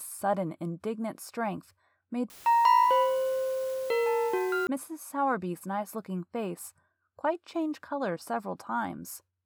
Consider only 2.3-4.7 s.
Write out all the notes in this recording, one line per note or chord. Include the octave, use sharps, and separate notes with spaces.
A#5
B5
C5
A#4
A5
F#4
F6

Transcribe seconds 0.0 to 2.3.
sudden indignant strength made